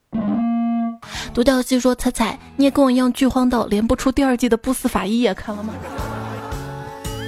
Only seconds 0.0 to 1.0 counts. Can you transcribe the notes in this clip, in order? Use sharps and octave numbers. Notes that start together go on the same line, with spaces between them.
A3
G#3
D4
A#3